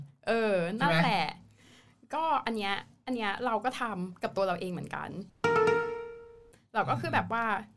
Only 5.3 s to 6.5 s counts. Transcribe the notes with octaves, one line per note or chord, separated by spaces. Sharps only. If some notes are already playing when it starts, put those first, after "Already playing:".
A#4
A4
A#4